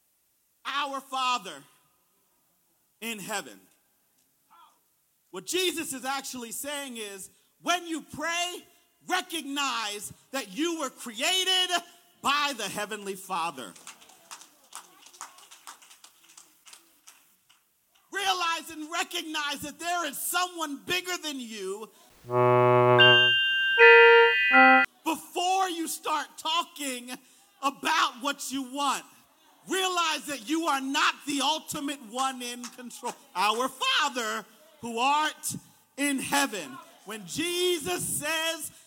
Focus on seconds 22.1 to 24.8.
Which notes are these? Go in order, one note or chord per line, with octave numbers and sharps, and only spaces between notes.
B2
G6 F7 G7
A#4 A6 B6 D#7
C4 F6 B6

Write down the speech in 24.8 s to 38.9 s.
before you start talking about what you want. Realize that you are not the ultimate one in control. Our Father who art in heaven. When Jesus says,